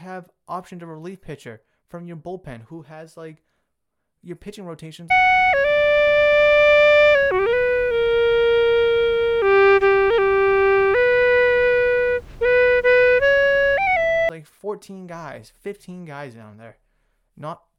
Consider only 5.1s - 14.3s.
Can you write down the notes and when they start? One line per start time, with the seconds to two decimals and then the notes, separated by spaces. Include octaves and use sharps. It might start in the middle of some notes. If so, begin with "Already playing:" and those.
Already playing: F#5
5.53 C#5
5.64 D5
7.15 C#5
7.31 F#4
7.39 G4
7.46 A#4
7.53 B4
7.91 A#4
9.42 G4
9.81 G4
10.10 A#4
10.18 G4
10.94 B4
12.41 A#4
12.45 B4
12.83 B4
13.21 C#5
13.78 G5
13.87 F#5
13.96 E5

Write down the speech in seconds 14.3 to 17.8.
like 14 guys, 15 guys down there. Not